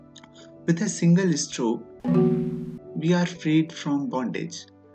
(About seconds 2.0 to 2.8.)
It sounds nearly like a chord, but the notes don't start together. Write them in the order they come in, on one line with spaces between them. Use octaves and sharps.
B3 F3 D#3 F#4 A#3